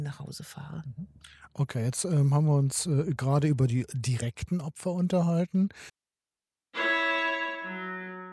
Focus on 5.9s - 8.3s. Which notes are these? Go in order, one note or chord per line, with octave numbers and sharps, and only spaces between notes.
E4 C#5
F#3